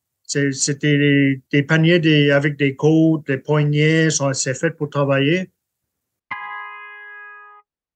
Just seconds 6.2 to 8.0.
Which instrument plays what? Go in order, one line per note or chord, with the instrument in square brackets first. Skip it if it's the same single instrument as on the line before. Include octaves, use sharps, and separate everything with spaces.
[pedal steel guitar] G#4 G#5 B5 C6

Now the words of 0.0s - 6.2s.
c'était des, paniers avec des côtes, des poignets, c'est fait pour travailler.